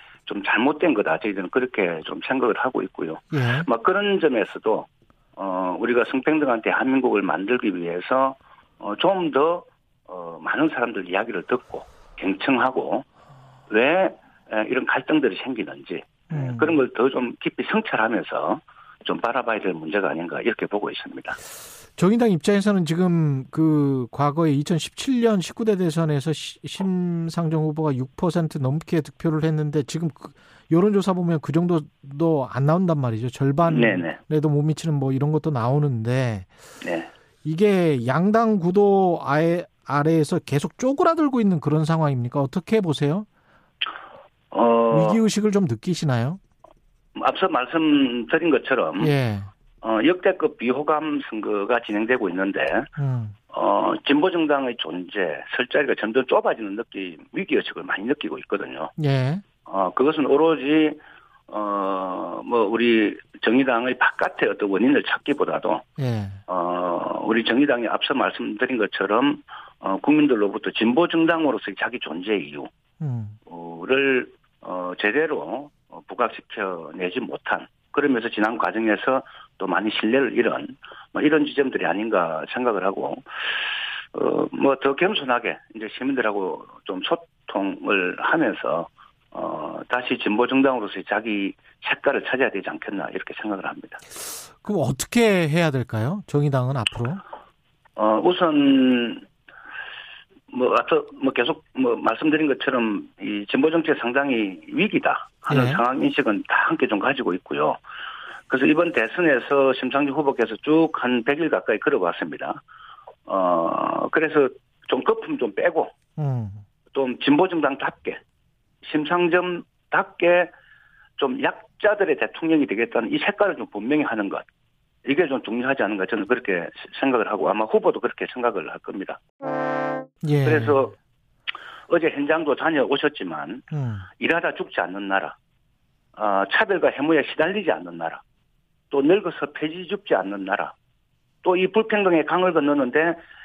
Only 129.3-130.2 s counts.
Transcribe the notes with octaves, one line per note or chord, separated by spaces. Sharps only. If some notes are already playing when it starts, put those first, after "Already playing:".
D3 C4 E4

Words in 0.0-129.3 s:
좀 잘못된 거다. 저희들은 그렇게 좀 생각을 하고 있고요. 예. 막 그런 점에서도 어 우리가 성평등한 대한민국을 만들기 위해서 어좀더 어 많은 사람들 이야기를 듣고 경청하고 왜 이런 갈등들이 생기는지 음. 그런 걸더좀 깊이 성찰하면서 좀 바라봐야 될 문제가 아닌가 이렇게 보고 있습니다. 정의당 입장에서는 지금 그 과거에 2017년 19대 대선에서 시- 심상정 후보가 6% 넘게 득표를 했는데 지금 그 여론조사 보면 그 정도도 안 나온단 말이죠. 절반에도 못 미치는 뭐 이런 것도 나오는데 네. 이게 양당 구도 아래, 아래에서 계속 쪼그라들고 있는 그런 상황입니까? 어떻게 보세요? 어, 위기 의식을 좀 느끼시나요? 앞서 말씀드린 것처럼 예. 어, 역대급 비호감 선거가 진행되고 있는데 음. 어, 진보 정당의 존재, 설 자리가 점점 좁아지는 느낌, 위기 의식을 많이 느끼고 있거든요. 예. 어, 그것은 오로지 어, 뭐 우리 정의당의 바깥의 어떤 원인을 찾기보다도 예. 어, 우리 정의당이 앞서 말씀드린 것처럼 어, 국민들로부터 진보 정당으로서의 자기 존재 이유를 음. 어, 제대로 어, 부각시켜내지 못한 그러면서 지난 과정에서 또 많이 신뢰를 잃은 뭐 이런 지점들이 아닌가 생각을 하고 어, 뭐더 겸손하게 이제 시민들하고 좀 소통을 하면서 어, 다시 진보 정당으로서의 자기 색깔을 찾아야 되지 않겠나 이렇게 생각을 합니다. 그럼 어떻게 해야 될까요? 정의당은 앞으로? 어, 우선, 뭐, 앞서, 뭐, 계속, 뭐, 말씀드린 것처럼, 이 진보 정책 상당히 위기다 하는 예. 상황 인식은 다 함께 좀 가지고 있고요. 그래서 이번 대선에서 심상정 후보께서 쭉한 100일 가까이 걸어봤습니다. 어, 그래서 좀 거품 좀 빼고, 음. 좀 진보 정당답게, 심상정답게 좀 약자들의 대통령이 되겠다는 이 색깔을 좀 분명히 하는 것. 이게 좀 중요하지 않은가 저는 그렇게 생각을 하고 아마 후보도 그렇게 생각을 할 겁니다.